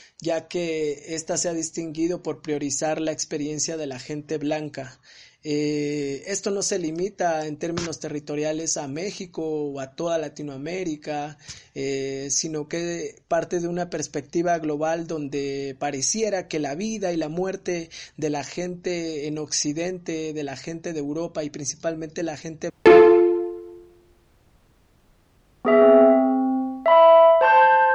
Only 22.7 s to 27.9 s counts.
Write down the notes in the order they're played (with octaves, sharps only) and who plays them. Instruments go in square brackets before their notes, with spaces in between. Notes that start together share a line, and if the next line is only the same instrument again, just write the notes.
[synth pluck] F4 A4
[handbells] B3 G#4 E5
C4
E5 B5
C5 A5 C6 G6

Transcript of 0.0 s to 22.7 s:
ya que ésta se ha distinguido por priorizar la experiencia de la gente blanca eh, esto no se limita en términos territoriales a México o a toda Latinoamérica, eh, sino que parte de una perspectiva global donde pareciera que la vida y la muerte de la gente en Occidente, de la gente de Europa y principalmente la gente